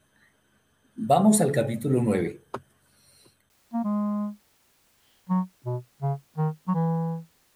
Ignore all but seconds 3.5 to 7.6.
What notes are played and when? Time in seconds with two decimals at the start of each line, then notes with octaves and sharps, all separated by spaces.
3.73 A#3
3.84 G#3
5.29 F#3
5.66 B2
6.02 C#3
6.37 D#3
6.68 F#3
6.74 E3